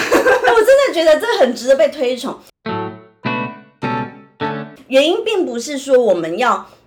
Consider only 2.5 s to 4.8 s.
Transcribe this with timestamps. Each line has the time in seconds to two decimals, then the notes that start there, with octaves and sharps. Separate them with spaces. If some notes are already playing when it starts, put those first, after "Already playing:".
2.66 A2 F#3 A3 A4
3.24 C#2 B2 A3 D4 F#4 B4
3.83 C#2 B2 G3 C#4 A4
4.41 D3 A3 C#4 A4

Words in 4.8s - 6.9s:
原因并不是说我们要